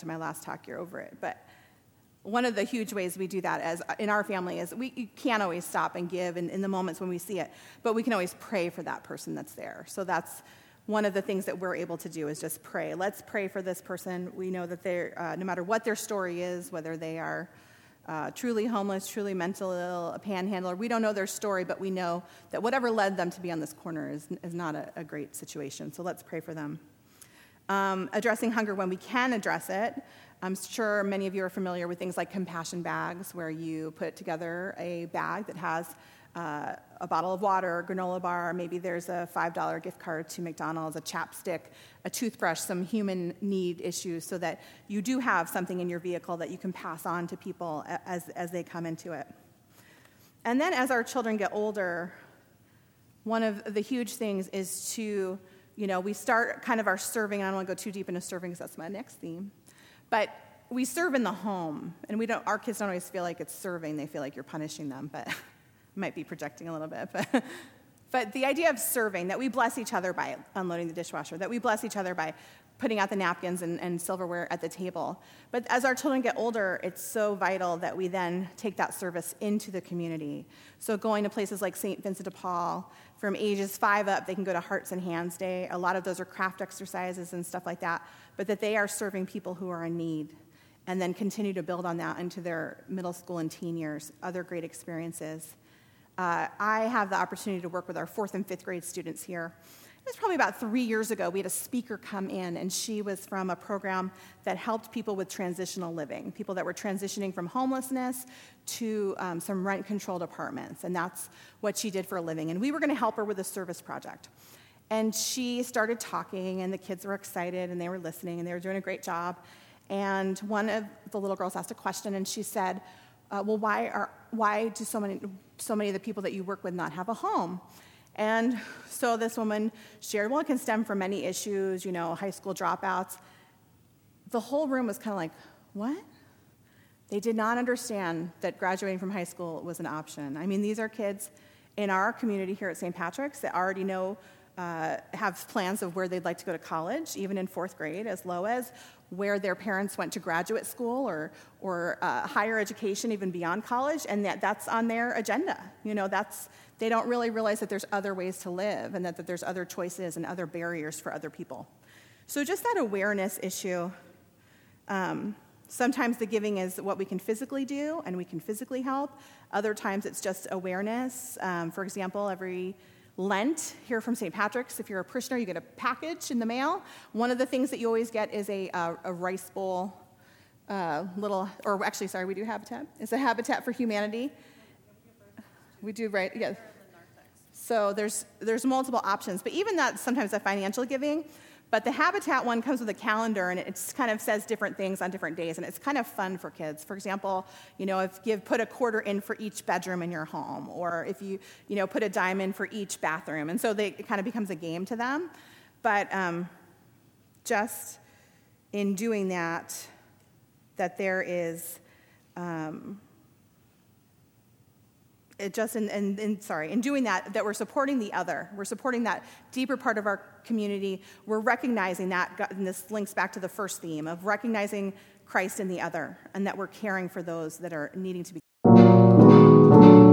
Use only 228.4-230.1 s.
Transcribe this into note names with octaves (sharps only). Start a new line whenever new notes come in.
A#2 F#3 A#3
D#3 G#3 B3 D#4 F#4
A#2 F#3 A3 D4